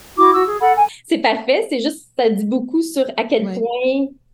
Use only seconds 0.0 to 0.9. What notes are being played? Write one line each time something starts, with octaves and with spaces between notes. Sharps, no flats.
E4 F#4 D6
F#4 E6
G#4
A4 F#5 B5
G#5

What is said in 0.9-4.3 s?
C'est parfait. C'est juste, ça dit beaucoup sur à quel point